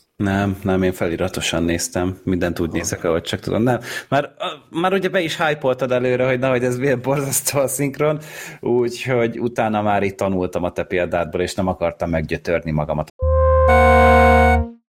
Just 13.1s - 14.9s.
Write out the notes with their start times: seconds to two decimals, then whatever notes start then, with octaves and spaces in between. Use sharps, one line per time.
13.22 D#2 C5
13.68 A#3 F#5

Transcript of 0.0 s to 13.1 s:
Nem, nem, én feliratosan néztem, mindent úgy nézek, ahogy csak tudom. Nem, már, már ugye be is hype előre, hogy na, hogy ez milyen borzasztó a szinkron, úgyhogy utána már itt tanultam a te példádból, és nem akartam meggyötörni magamat